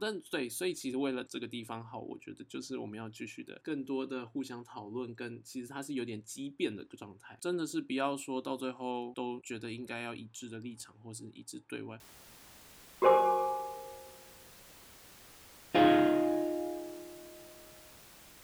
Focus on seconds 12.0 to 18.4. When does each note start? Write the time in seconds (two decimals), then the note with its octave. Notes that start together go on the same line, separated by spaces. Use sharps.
13.02 F#4 G4 A#4 C5 G#5 D6
15.75 D#4 F4 G#4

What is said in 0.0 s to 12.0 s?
但对，所以其实为了这个地方好，我觉得就是我们要继续的更多的互相讨论，跟其实它是有点畸变的状态，真的是不要说到最后都觉得应该要一致的立场，或是一致对外。